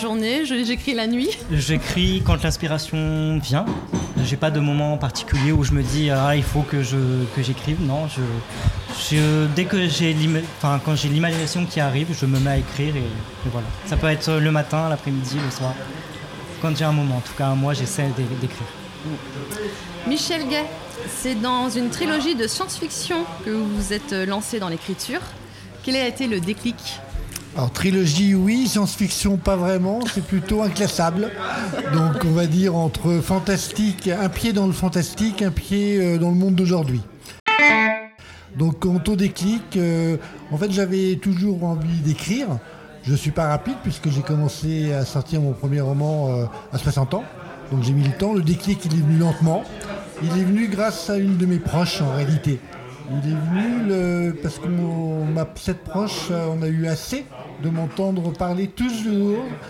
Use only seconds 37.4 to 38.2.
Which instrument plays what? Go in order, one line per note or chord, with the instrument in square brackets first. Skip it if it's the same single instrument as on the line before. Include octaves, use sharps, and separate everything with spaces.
[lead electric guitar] A4
D4
A3